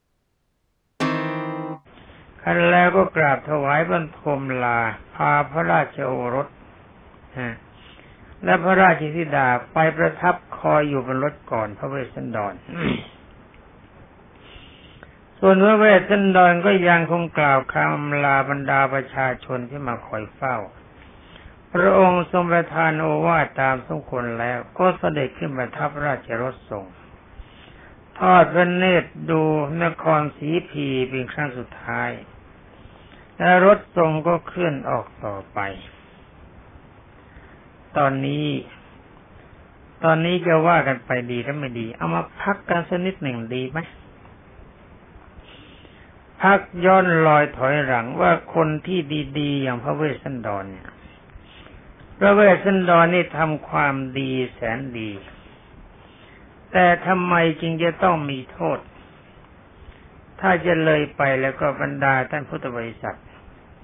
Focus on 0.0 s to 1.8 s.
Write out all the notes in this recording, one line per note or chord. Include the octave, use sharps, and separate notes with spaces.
D#3 E3 C4